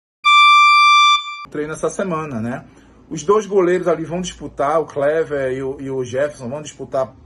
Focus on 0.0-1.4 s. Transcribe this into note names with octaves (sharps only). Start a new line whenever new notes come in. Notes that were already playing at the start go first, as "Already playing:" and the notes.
D6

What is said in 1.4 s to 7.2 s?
no treino essa semana, né? Os dois goleiros ali vão disputar, o Clever e o, e o Jefferson vão disputar